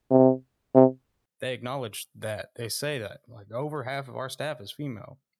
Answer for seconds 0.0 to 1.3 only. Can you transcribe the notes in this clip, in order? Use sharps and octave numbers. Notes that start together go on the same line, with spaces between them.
C3
C3